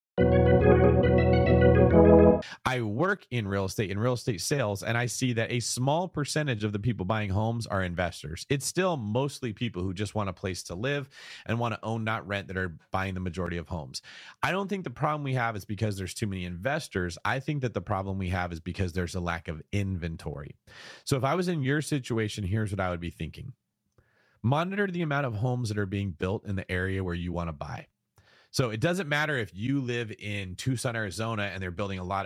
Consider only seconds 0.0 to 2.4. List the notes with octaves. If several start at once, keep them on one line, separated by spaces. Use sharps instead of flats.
E2 B2 F#3 B4
C#5
B4
E2 B2 F#3 G#4
F#4
G#4
E2 B2 F#3 B4
E5
F#5
E2 B2 F#3 E5
B4
G#4
E2 E3 G#3 F#4
G#4
G#4